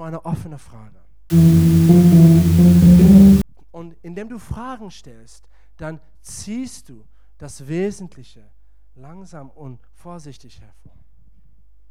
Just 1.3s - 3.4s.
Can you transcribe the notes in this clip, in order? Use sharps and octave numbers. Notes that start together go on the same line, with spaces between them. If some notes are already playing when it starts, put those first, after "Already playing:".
Already playing: F2 E3
F#1
F#1 F3
E3
F2
F3
D2 F3
F#3
G3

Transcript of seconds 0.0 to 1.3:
eine offene Frage.